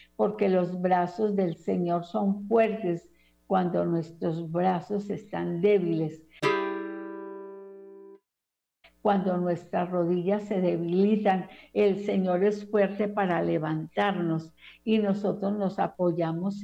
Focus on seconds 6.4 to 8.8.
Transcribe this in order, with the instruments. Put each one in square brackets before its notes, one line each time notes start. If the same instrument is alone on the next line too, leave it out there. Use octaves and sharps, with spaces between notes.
[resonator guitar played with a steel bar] G3 E4 G4 G#4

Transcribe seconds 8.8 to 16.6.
cuando nuestras rodillas se debilitan, el Señor es fuerte para levantarnos y nosotros nos apoyamos